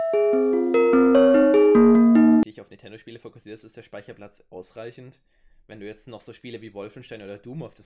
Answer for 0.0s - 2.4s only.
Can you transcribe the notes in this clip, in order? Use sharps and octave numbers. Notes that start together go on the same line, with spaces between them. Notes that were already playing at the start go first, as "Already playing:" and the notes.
Already playing: E5
G#4
C4
F4
A#4
C4
C#5
D#4
G#4
A#3
A#3
D#4